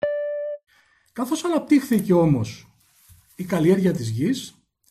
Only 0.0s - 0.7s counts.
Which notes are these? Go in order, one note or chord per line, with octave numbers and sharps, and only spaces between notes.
D5